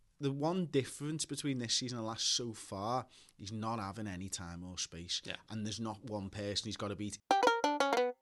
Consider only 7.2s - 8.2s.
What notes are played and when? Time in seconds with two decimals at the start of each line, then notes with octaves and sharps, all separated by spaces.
7.31 G4
7.43 B4
7.47 A#4
7.64 D4
7.80 C#4
7.93 A#3
7.97 B3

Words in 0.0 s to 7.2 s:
the one difference between this season and last so far, he's not having any time or space. Yeah. And there's not one person he's got to beat.